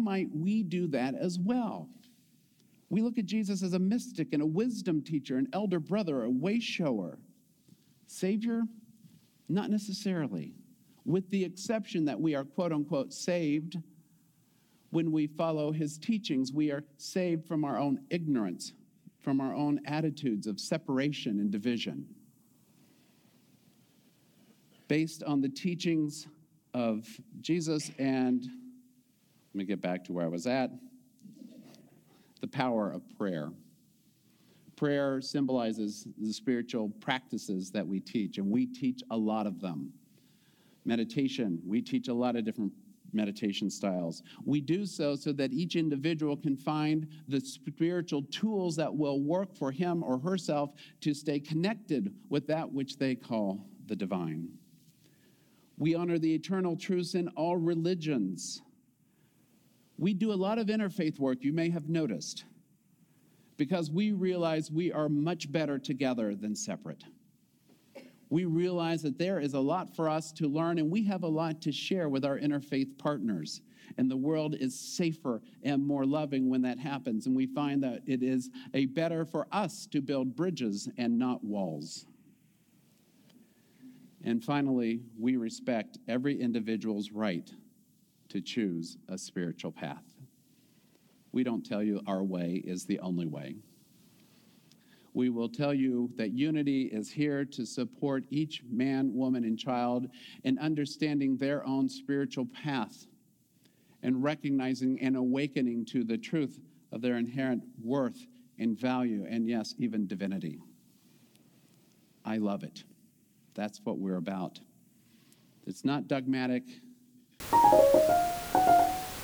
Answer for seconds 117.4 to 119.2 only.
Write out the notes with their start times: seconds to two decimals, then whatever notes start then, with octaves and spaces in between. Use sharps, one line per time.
117.53 A#5
117.64 G#5
117.72 D#5
117.79 C#5
117.94 D#5
118.09 F5
118.55 F#5
118.67 F5
118.79 F#5